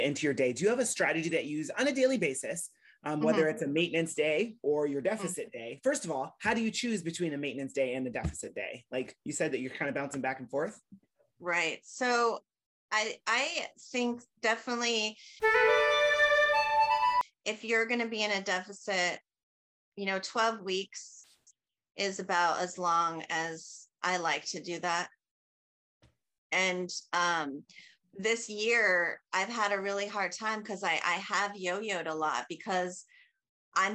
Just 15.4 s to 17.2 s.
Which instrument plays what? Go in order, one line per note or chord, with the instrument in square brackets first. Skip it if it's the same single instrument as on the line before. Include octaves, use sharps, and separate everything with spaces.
[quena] A4
B4
D5
A5
A5
B5
B5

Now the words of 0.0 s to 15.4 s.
it into your day, do you have a strategy that you use on a daily basis, um, whether it's a maintenance day or your deficit day? First of all, how do you choose between a maintenance day and a deficit day? Like you said that you're kind of bouncing back and forth. Right. So I I think definitely